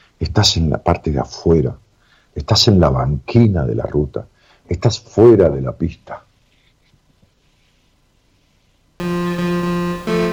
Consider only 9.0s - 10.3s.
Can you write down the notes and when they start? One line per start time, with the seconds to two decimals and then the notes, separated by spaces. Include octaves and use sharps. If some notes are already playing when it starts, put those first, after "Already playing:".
Already playing: F3
9.38 F3
9.64 F3
10.07 F3 A3